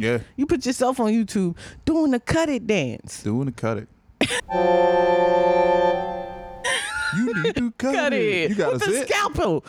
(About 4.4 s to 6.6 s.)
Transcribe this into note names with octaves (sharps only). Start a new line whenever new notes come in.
F3 F#3 G5 A5